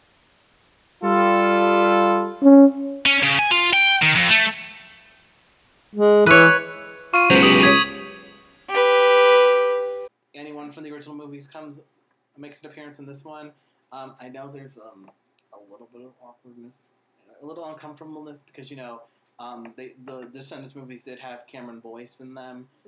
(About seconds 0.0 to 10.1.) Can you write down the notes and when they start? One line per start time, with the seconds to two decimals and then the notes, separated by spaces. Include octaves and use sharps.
1.04 G3 F4 A4
2.44 C#4
3.06 C#4
3.23 C#3
3.39 G#5
3.51 F4
3.73 G5
4.03 D#3
4.16 F2
4.30 A3
5.96 G#3
6.26 E3 B4 C#5
7.14 F4 C#6 D#7
7.30 C#2 F#3 B3 C5
7.43 G4 D#6 F#7
7.63 G#6 B6
8.70 G4 B4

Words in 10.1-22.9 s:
anyone from the original movies comes makes an appearance in this one. Um, I know there's um, a little bit of awkwardness, a little uncomfortableness because you know um, they, the Descendants movies did have Cameron Boyce in them,